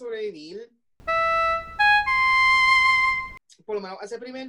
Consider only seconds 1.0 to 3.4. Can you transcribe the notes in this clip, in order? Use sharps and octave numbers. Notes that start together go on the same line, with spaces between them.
E5
G#5
C6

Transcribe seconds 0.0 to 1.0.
sobrevivir